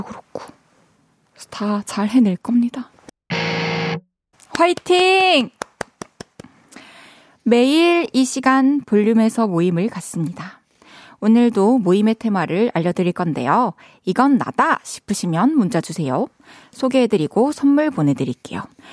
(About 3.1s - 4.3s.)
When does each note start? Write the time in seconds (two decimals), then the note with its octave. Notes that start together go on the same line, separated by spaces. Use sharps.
3.32 E3 F#3 A#4 C5